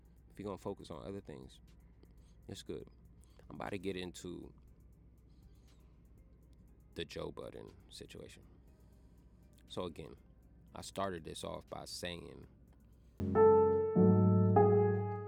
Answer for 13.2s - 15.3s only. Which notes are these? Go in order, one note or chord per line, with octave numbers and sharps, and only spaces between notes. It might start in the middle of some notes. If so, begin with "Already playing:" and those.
Already playing: F#2 C#3 G#3
A4
G#2 F#3 A3
G#4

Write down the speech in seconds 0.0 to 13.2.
If you're gonna focus on other things, it's good. I'm about to get into the Joe Budden situation. So again, I started this off by saying,